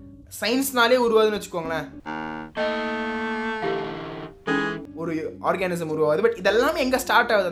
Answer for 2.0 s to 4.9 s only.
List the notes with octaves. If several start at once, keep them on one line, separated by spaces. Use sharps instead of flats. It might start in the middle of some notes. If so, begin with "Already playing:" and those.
D#2
A3 A#3 D#5 G5
D3 E3 E4 G4 F5
E3 G#3 C#4 D#4 A4